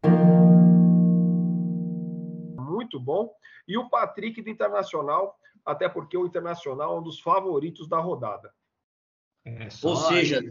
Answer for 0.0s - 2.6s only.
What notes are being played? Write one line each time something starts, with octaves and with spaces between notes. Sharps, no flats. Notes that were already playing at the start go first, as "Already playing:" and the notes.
D#3 F3 A#3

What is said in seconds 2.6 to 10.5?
muito bom. E o Patrick do Internacional, até porque o Internacional é um dos favoritos da rodada. É, Ou seja, aí.